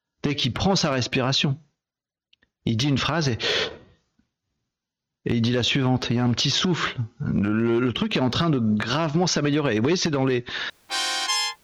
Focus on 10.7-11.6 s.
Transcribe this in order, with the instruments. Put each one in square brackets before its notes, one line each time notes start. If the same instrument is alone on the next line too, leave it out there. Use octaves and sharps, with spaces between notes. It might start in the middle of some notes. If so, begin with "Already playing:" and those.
[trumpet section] C4 D#4 F4 F#4 C5 G5
A#4 G#5 A5 C6